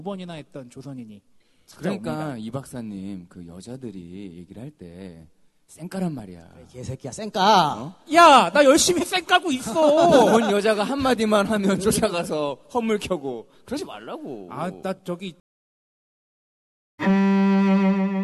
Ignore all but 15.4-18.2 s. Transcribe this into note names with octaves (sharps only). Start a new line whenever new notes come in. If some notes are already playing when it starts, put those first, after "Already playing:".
G3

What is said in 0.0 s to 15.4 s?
번이나 했던 조선인이 그러니까 찾아옵니다. 이 박사님 그 여자들이 얘기를 할때 쌩까란 말이야. 개새끼야, 쌩까. 야, 나 열심히 쌩까고 있어. 본 여자가 한마디만 하면 쫓아가서 허물 켜고 그러지 말라고. 아, 나 저기